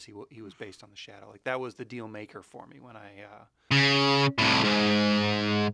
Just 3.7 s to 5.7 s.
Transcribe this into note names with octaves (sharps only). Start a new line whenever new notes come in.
C#3
C2 A2
G#2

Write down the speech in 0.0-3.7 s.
he w- he was based on the Shadow. Like that was the deal maker for me when I uh,